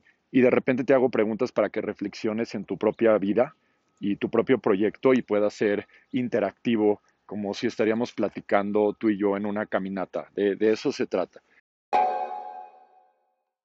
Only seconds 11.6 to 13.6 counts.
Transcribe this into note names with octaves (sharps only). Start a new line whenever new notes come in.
C5 F#5 G#5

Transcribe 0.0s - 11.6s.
y de repente te hago preguntas para que reflexiones en tu propia vida y tu propio proyecto y pueda ser interactivo como si estaríamos platicando tú y yo en una caminata. De, eso se trata.